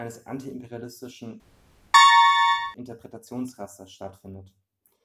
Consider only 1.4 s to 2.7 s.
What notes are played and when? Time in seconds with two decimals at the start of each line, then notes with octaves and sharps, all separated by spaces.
1.94 A#5 C#6 A6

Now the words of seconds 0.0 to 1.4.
eines antiimperialistischen